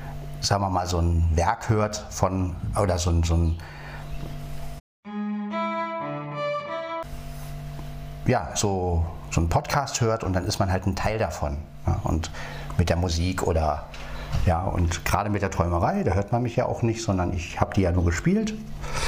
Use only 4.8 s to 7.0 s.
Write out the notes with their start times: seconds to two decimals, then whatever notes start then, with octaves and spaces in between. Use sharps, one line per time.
5.04 G#3
5.50 E4
6.00 D3
6.34 D5
6.69 E4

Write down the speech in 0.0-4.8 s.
sagen wir mal, so ein Werk hört von, oder so ein, so ein